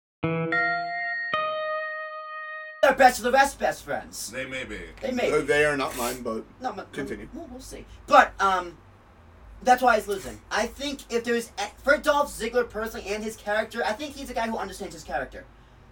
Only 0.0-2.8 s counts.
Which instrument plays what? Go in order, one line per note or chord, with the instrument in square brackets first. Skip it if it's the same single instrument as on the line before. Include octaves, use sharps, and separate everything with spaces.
[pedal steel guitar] E3
[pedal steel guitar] F5 [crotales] A#6
[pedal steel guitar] D#5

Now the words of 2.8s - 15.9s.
our best of the rest best friends. They may be. They may. Uh, be. they are not mine, but No, but Continue. We'll, we'll see. But um, that's why he's losing. I think if there's for Dolph Ziggler personally and his character, I think he's a guy who understands his charter.